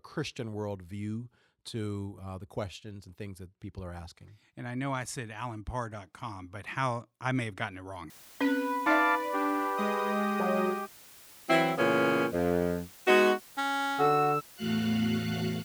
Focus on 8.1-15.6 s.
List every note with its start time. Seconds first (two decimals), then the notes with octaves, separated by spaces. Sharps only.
8.41 C4 C#4 B4
8.86 D#4 D5 E5 F5 A5 D6
9.33 D4 G4
9.77 G#3 D#5 D#6
10.40 F#3
11.48 E3 F#3 C4 E4
11.78 A#2 C#3 E3 B3 C#4
12.33 F2
13.07 G#3 B3 D#4 F#4
13.58 C#4
13.99 D3 F#4 E6
14.56 E2 A2 A3 F#4 F5 F#6